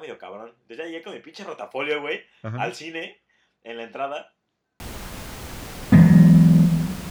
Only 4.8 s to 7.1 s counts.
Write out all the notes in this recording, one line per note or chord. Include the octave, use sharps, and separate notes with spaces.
E3 F#3 G#3 B3